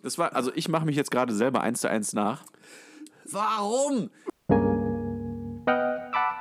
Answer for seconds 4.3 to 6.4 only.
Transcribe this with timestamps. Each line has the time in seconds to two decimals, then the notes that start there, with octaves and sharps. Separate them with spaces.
4.49 C#2 G2 C#3 A#3 G#5
5.67 B3 D#5 F#5 G5 F6
6.13 F#5 A5 B5 D6 E6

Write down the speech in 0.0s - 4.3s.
Das war, also ich mache mich jetzt gerade selber eins zu eins nach. Warum?